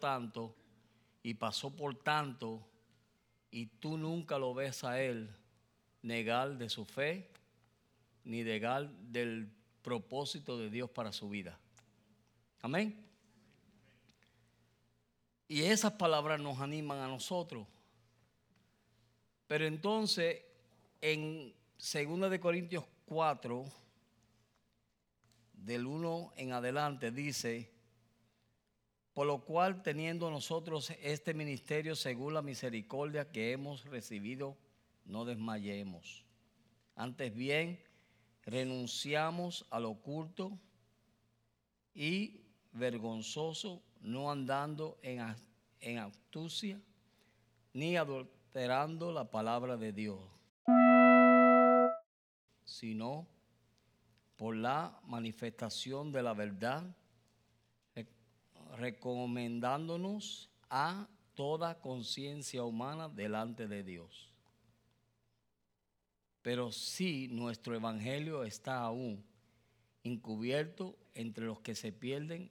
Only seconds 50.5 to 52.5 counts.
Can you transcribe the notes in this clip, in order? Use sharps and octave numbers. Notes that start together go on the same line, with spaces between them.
B3 E5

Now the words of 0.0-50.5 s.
tanto y pasó por tanto y tú nunca lo ves a él negar de su fe, ni legal del propósito de Dios para su vida. Amén. Y esas palabras nos animan a nosotros. Pero entonces, en 2 de Corintios 4, del 1 en adelante, dice, por lo cual teniendo nosotros este ministerio según la misericordia que hemos recibido, no desmayemos. Antes bien, renunciamos al oculto y vergonzoso, no andando en, en astucia, ni adulterando la palabra de Dios,